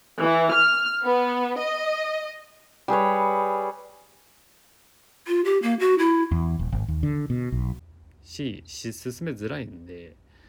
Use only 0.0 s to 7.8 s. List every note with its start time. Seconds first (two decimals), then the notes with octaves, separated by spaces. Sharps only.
0.19 E3
0.52 F6
1.04 B3
1.59 D#5
2.88 G3 G#4 B4 C#5
5.27 F4
5.45 G4
5.63 A#3
5.80 F#4
5.99 E4
6.31 E2
6.59 D#1
6.72 G#1
6.88 D#2
7.03 D3
7.30 B2
7.52 B1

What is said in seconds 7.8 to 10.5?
しし進めづらいんで、